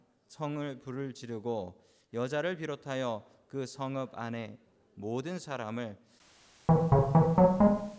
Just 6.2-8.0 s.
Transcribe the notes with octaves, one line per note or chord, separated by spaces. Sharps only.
E3
C#3
E3
F#3
G#3